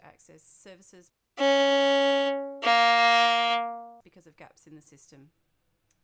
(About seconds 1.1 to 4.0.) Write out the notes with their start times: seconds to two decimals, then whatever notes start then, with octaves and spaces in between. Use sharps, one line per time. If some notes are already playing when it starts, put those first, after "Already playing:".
1.39 C#4
2.64 A#3